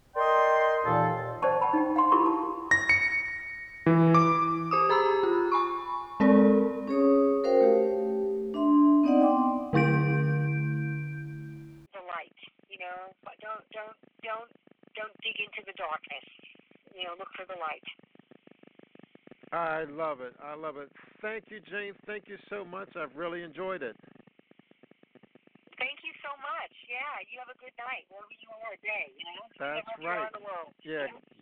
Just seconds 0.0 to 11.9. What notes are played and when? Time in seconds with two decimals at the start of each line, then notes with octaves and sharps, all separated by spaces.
0.16 A#4 D5 D#5 G5 C6
0.85 D#2 A#2 E3 A4 F5
1.42 C5 D5 G5 A5 C#6
1.61 F#5 A5 B5
1.73 D#4 G5
1.96 F5 F#5 C6
2.12 E4 F4 G4 A#4 B5 C#6
2.26 A5
2.71 A#6
2.89 C#7
3.86 E3
4.14 D6
4.71 G4 C5 D6 D#6
4.89 G4 G#4 A#5 B5 E6
5.23 F4
5.52 G#5 B5 C#6
6.20 G#3 C4 A4 A#4 D5
6.87 C#4 G#4 C#5 D#6
7.43 F#4 A#4 C5 F5 G5
7.61 A3 G4
8.54 D4 E5 C6
9.03 B3 C4 D#4 D5 D#5 F#5
9.21 G5 C6 D6
9.73 D3 A3 E4 G6 D7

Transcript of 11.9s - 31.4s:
the light. You know, but don't don't don't don't dig into the darkness. You know, look for the light. I love it. I love it. Thank you, James. Thank you so much. I've really enjoyed it. Thank you so much. Yeah, you have a good night wherever you are today. You know, That's wherever you are right. Yeah.